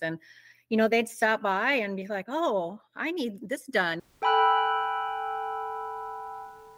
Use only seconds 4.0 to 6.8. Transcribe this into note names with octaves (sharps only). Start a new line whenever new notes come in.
A4 G5 G#5 B5 E6 F#6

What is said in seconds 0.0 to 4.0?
And, you know, they'd stop by and be like, oh, I need this done.